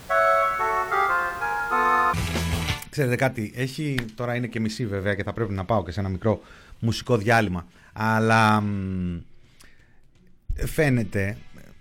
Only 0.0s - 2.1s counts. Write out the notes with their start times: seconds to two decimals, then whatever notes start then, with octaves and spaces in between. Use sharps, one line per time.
0.10 C#5 E5 F#5
0.59 F#4 A4
0.91 G4 G#4 F5
1.09 F4 C5
1.41 A#4 G#5
1.71 B3 F4 A4 D#6